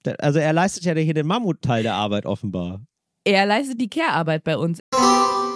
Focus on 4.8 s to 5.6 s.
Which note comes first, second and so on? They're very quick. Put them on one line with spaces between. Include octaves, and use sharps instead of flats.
C4 B3 G4